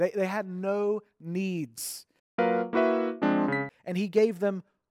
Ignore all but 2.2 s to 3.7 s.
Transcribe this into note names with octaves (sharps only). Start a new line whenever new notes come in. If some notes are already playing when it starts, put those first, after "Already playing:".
F#3 A#3 F4 A#4 B4 F5
A#3 E4 F#4 B4 E5
F3 G#3 C4 D4
C#3 B6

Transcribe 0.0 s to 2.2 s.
They, they had no needs.